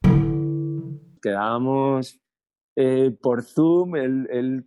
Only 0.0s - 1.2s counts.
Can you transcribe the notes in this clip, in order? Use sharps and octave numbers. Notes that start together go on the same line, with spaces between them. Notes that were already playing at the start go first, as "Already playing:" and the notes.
D3 E3